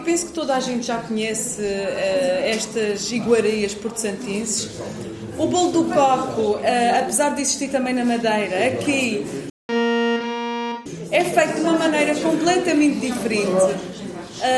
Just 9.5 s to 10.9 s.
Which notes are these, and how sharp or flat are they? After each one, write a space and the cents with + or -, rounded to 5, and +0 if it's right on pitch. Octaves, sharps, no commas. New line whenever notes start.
A#3 +5
A#3 +20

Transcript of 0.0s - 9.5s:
E penso que toda a gente já conhece uh, estas iguarias portosantenses. O bolo do coco, uh, apesar de existir também na Madeira, aqui